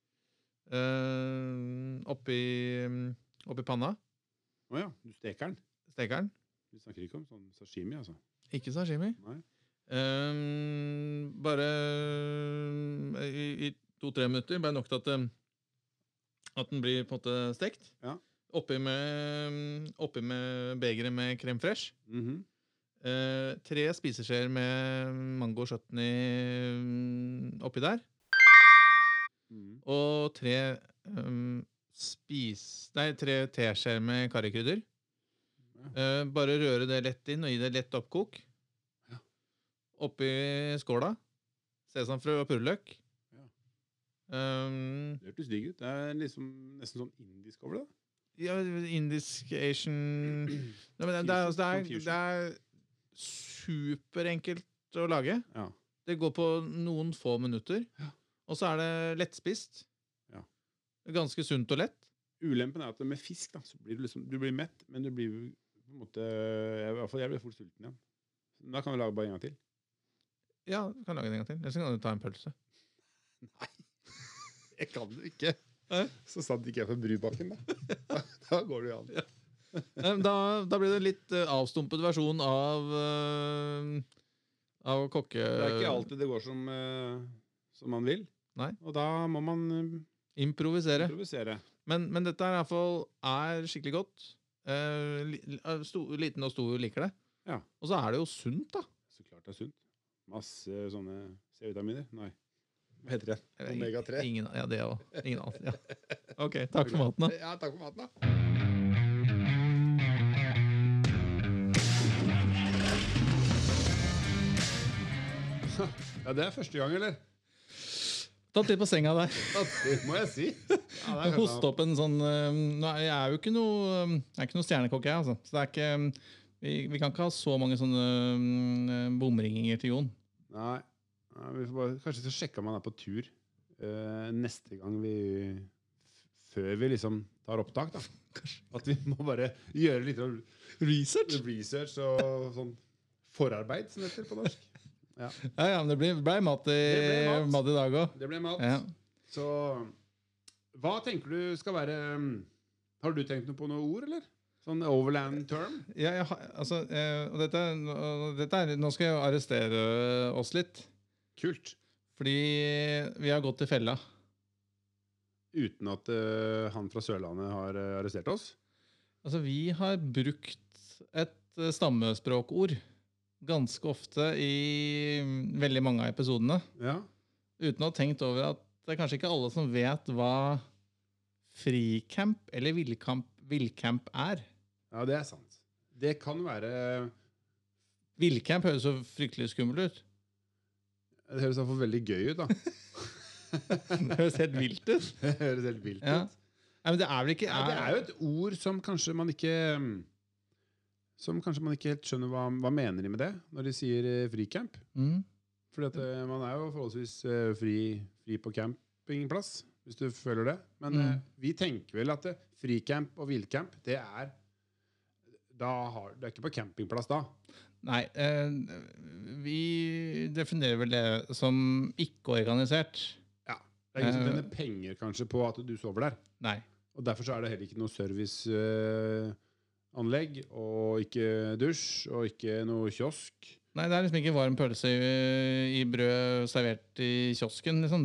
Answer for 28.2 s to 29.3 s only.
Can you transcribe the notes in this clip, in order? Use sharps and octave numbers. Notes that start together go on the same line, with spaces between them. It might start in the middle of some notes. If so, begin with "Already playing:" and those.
G6
C7
D6
A#6
D6